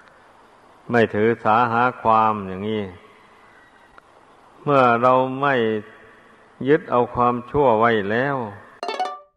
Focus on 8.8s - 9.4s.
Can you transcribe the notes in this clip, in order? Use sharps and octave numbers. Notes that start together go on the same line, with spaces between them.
F5
A4
C#5
F#5
D5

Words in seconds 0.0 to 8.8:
ไม่ถือสาหาความอย่างนี้เมื่อเราไม่ยึดเอาความชั่วไว้แล้ว